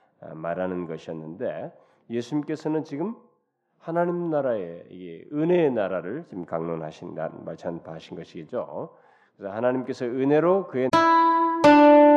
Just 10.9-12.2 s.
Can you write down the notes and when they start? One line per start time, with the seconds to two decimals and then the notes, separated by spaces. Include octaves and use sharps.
10.93 E4
11.64 D4